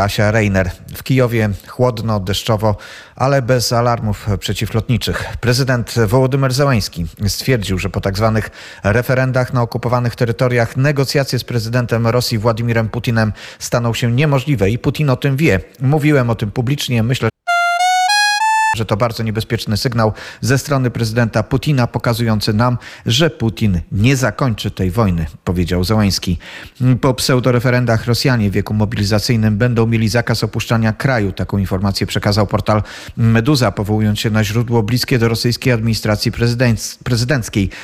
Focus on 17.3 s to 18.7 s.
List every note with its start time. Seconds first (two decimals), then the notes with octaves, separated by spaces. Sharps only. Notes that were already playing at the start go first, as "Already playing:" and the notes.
17.48 F5
17.79 F#5
18.09 G#5
18.40 A5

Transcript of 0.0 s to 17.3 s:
Asia Reiner. W Kijowie chłodno, deszczowo, ale bez alarmów przeciwlotniczych. Prezydent Wołodymyr Zełański stwierdził, że po tak zwanych referendach na okupowanych terytoriach negocjacje z prezydentem Rosji Władimirem Putinem staną się niemożliwe i Putin o tym wie. Mówiłem o tym publicznie. Myślę,